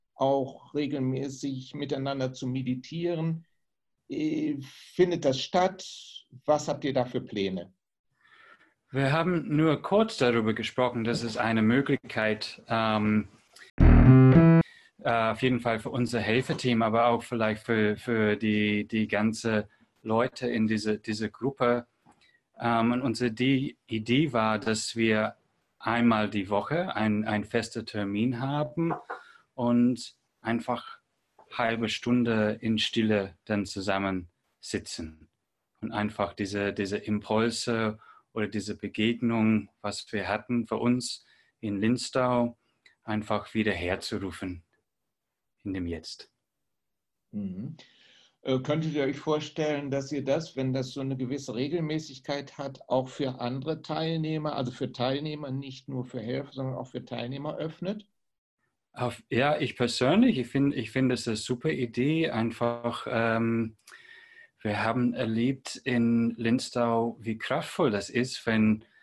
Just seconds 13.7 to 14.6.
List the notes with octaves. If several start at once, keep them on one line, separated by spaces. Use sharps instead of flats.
D#1
C3
E3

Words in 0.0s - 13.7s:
auch regelmäßig miteinander zu meditieren. Äh, findet das statt? Was habt ihr da für Pläne? Wir haben nur kurz darüber gesprochen, dass es eine Möglichkeit ähm,